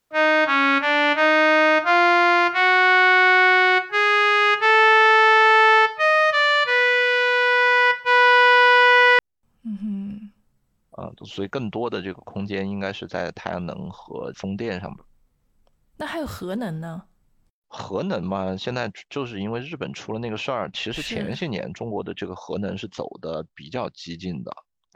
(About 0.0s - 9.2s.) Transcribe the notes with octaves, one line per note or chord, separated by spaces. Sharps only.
D#4
C#4
D4
D#4
F4
F#4
G#4
A4
D#5
D5
B4
B4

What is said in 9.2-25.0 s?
嗯哼，啊，所以更多的这个空间应该是在太阳能和风电上面。那还有核能呢？核能嘛，现在就是因为日本出了那个事儿，其实前些年中国的这个核能是走的比较激进的。